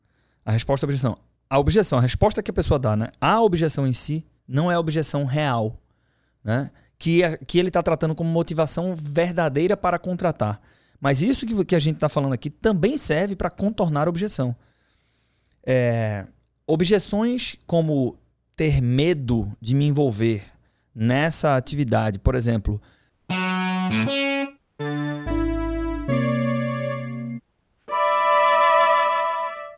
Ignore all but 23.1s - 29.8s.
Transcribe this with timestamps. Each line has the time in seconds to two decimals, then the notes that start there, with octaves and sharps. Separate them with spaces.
23.30 F#3
23.91 A2
24.07 C#4
24.79 D3 A6
25.26 G#1 D4 E4
26.08 C3 A#3 C#5 D5 C7
27.92 D5 E5 B5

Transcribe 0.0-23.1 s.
a resposta à objeção, a objeção, a resposta que a pessoa dá, né? A objeção em si não é objeção real, né? Que, é, que ele está tratando como motivação verdadeira para contratar. Mas isso que, que a gente está falando aqui também serve para contornar a objeção. É, objeções como ter medo de me envolver nessa atividade, por exemplo,